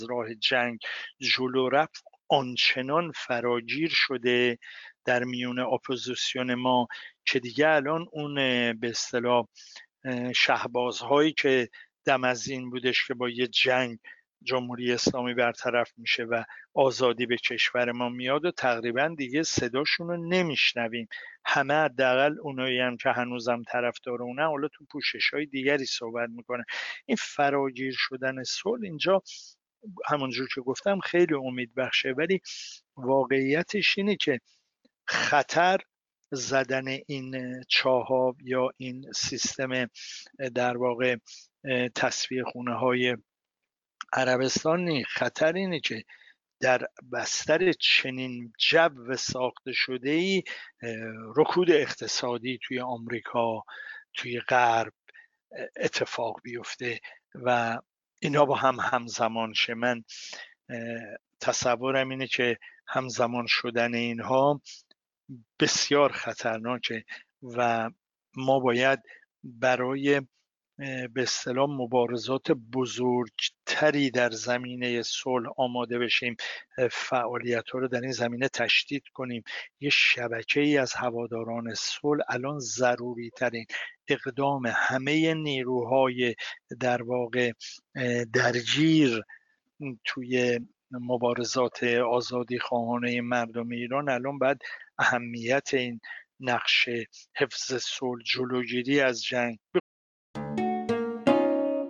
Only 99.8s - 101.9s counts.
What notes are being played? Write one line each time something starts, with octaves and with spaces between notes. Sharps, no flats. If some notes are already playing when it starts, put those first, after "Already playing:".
D2
F#4
A#3
C#4 D#4 F4